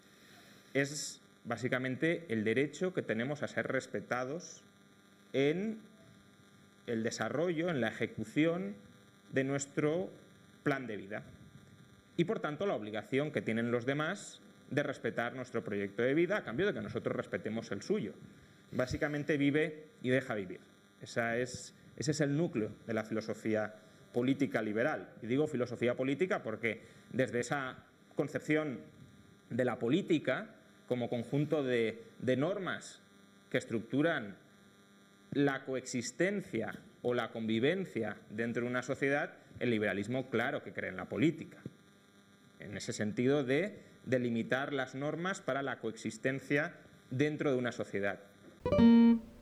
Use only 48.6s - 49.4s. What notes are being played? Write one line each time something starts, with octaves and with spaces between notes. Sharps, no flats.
B4
D5
A#3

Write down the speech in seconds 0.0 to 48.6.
es básicamente el derecho que tenemos a ser respetados en el desarrollo, en la ejecución de nuestro plan de vida. Y por tanto la obligación que tienen los demás de respetar nuestro proyecto de vida a cambio de que nosotros respetemos el suyo. Básicamente vive y deja vivir. Esa es, ese es el núcleo de la filosofía política liberal. Y digo filosofía política porque desde esa concepción de la política como conjunto de, de normas que estructuran la coexistencia o la convivencia dentro de una sociedad, el liberalismo claro que cree en la política. En ese sentido de delimitar las normas para la coexistencia dentro de una sociedad.